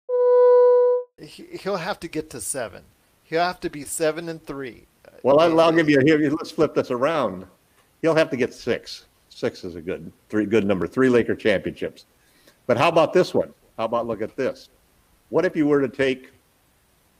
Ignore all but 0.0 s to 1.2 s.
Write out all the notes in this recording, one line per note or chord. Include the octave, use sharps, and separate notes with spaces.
B4